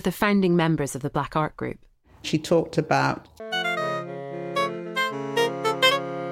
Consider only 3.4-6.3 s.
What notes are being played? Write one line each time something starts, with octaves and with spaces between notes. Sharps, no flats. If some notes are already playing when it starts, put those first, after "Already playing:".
Already playing: A3
F3 F#5
F5
C#3 D#5
C#3
F3
A3 C#5
A3
C5
C#3
F3 A#4
C#3 A4
C5
F3 C#5